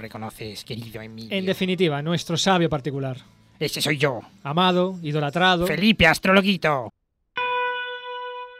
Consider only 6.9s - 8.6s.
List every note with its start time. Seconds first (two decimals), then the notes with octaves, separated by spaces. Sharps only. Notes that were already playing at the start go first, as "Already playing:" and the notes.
7.37 B4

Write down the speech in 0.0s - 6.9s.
reconoces, querido Emilio. En definitiva, nuestro sabio particular. Ese soy yo. Amado, idolatrado. Felipe, astrologuito.